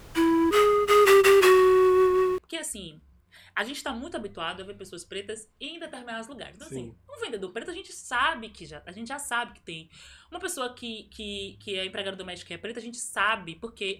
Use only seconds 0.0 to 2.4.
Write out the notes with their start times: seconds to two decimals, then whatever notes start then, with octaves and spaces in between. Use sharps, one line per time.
0.16 E4
0.52 G#4
0.88 G#4
1.06 G4
1.24 G4
1.42 F#4